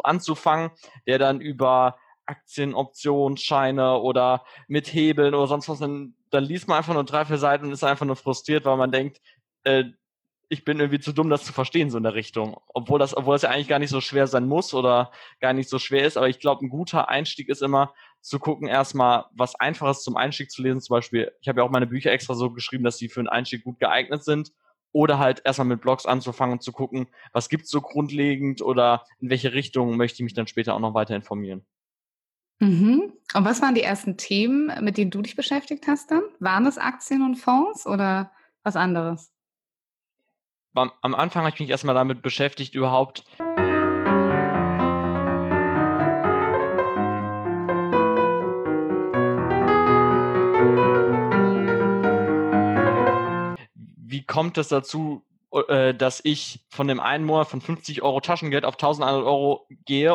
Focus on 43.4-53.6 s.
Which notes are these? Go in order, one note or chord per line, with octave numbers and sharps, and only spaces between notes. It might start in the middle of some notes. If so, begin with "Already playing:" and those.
Already playing: E4
F#2
D#4
F#2
G3 C#4
D3
F2
F2 C4
F2
C#4
F2
F#2 D4
D3 D#4
D3 E4
F#2 G#4
A4
F#2
C5
C#5
F#3
C5
G#2
G#2
F3
F3 C5
A2 B4
F3 B4
F#3 B4
D#3
F#3
B2 C#5
E2
G4
E2
G#4
B2 G#4
F#3
F#3
A4
B2 A#4
B4
F#3
A#4
B2
A4
G3 A#4
A#2
A#4
G3
G#2 A#4
D#3
G#2
A#2 C#5
C5
A#2 B4
C5
F3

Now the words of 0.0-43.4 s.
anzufangen, der dann über Aktien, Optionsscheine oder mit Hebeln oder sonst was, dann, dann liest man einfach nur drei, vier Seiten und ist einfach nur frustriert, weil man denkt, äh, ich bin irgendwie zu dumm, das zu verstehen, so in der Richtung. Obwohl das, obwohl das ja eigentlich gar nicht so schwer sein muss oder gar nicht so schwer ist. Aber ich glaube, ein guter Einstieg ist immer zu gucken, erstmal was Einfaches zum Einstieg zu lesen. Zum Beispiel, ich habe ja auch meine Bücher extra so geschrieben, dass sie für einen Einstieg gut geeignet sind. Oder halt erstmal mit Blogs anzufangen und zu gucken, was gibt's so grundlegend oder in welche Richtung möchte ich mich dann später auch noch weiter informieren. Mhm. Und was waren die ersten Themen, mit denen du dich beschäftigt hast dann? Waren es Aktien und Fonds oder was anderes? am, am Anfang habe ich mich erstmal damit beschäftigt, überhaupt,